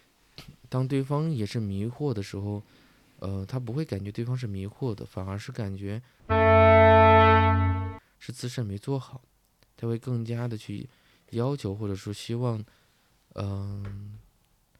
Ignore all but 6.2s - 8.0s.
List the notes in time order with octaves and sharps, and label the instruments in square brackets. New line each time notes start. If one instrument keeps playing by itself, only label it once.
[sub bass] F#2 [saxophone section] A3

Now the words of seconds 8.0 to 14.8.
是自身没做好，他会更加的去要求或者说希望，嗯，